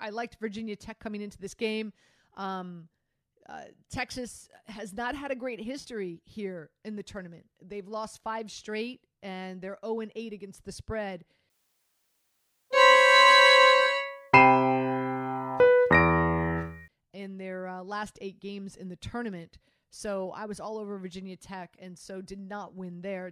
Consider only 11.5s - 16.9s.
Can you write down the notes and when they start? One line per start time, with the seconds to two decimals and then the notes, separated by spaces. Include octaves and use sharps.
12.73 C5 C#5 B5
14.33 C3 G5 B5 C7 D#7 E7
15.60 B4
15.90 E2 A#6 D7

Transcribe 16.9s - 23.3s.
in their uh, last eight games in the tournament. So I was all over Virginia Tech, and so did not win there.